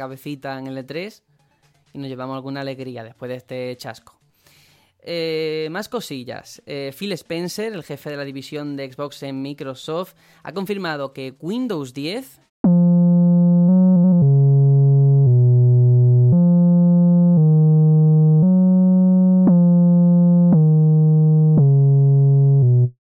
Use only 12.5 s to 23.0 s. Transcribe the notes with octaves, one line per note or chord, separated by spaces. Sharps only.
F3
F#3
F3
F#3
F3
C#3
B2
F3
D#3
F#3
F3
D#3
C#3
B2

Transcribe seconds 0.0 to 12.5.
cabecita en el E3 y nos llevamos alguna alegría después de este chasco. Eh, más cosillas. Eh, Phil Spencer, el jefe de la división de Xbox en Microsoft, ha confirmado que Windows 10